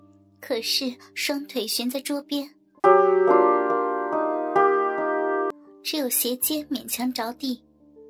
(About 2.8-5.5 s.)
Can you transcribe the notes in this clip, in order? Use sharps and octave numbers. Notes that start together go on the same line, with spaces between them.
F#3 G4
A#3 D4 F4
A#3
D#4
A#3 G4
D#4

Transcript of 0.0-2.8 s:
可是双腿悬在桌边，